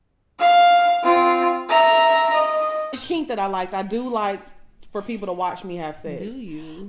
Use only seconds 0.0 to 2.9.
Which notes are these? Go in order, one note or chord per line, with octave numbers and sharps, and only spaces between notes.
F5
C4 F4
E5 A#5
D#5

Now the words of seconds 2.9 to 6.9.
a kink that I liked. I do like for people to watch me have sex. Do you?